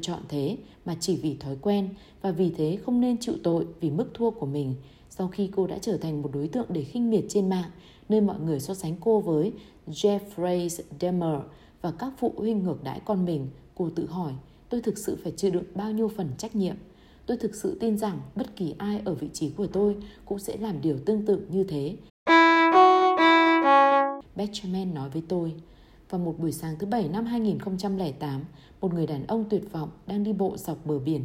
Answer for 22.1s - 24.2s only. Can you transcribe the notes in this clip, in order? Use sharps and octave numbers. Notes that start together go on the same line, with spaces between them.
E4
F#4
E4
C#4